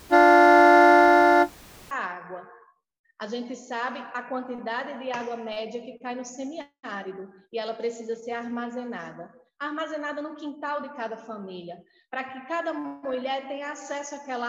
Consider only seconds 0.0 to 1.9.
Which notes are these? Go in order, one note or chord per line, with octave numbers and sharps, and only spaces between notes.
D4 F4